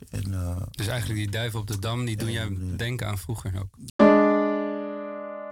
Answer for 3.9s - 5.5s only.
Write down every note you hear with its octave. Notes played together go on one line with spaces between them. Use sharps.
G#3 D4 D5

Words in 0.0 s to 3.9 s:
En, dus eigenlijk die duiven op de dam, die doen jij denken aan vroeger ook?